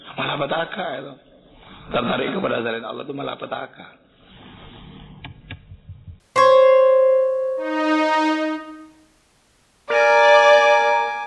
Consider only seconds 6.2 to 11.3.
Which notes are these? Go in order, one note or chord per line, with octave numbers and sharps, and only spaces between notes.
C5 C#5
D#4
A#4 D5 G#5 D6